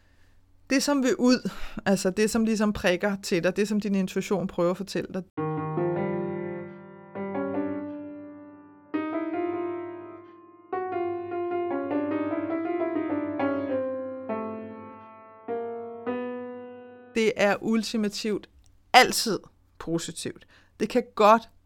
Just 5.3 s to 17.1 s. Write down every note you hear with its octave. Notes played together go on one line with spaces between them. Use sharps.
D#3
D#3
F3
G3
G3
C#4
D4
D#4
E4
F4
F4
F#4
F4
F4
F4
C#4
D4
D#4
E4
E4
F4
E4
D#4
D4
C#4
C4
A3
A#3
B3